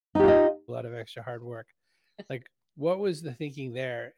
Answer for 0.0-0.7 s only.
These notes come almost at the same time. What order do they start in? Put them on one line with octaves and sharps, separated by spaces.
D#4 G4 F4 D#5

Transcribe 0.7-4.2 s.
lot of extra hard work. like, what was the thinking there?